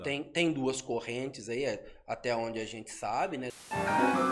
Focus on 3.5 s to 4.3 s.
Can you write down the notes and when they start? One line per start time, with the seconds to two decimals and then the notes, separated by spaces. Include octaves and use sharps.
3.71 A#1 G3 A5
3.86 G#2 D#5 G5 A#5 F6
3.98 C4 C#4 F#4 B4 G#5
4.13 F#3 C4 C5 D6 E6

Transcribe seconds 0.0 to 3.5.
Tem, tem duas correntes aí, é, até onde a gente sabe, né?